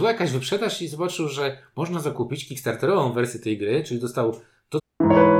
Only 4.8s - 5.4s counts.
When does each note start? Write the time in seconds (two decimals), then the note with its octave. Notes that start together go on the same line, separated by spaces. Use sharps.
5.00 G#2 E3
5.10 C#5
5.17 B4